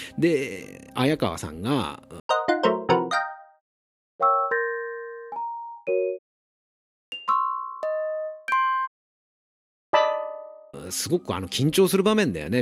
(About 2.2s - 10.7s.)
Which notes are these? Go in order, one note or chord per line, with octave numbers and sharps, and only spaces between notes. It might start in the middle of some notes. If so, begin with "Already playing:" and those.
A#4 C5 D#5 F#5
D#4 F4 F#5
F#3 A3 E4 A#4 C5
C3 E3 F3 F#4 A#4 B4
D#5 F5 G5 A#5
A#4 C#5 F5 G5 C#6 E6
A#4 C6 G6 A6 A#6
G#5 A#5
F#4 A#4 C#5 D#7
F7
C6 C#6 E6
D#5
C6 G6 D7
D5 D#5 A5 B5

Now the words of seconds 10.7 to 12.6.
すごくあの緊張する場面だよね。